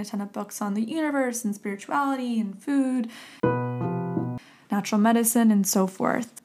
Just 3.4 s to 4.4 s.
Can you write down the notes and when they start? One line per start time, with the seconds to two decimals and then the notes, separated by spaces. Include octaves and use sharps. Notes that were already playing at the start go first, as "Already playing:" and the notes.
3.43 B2 B4
3.81 C3 F3
4.17 B2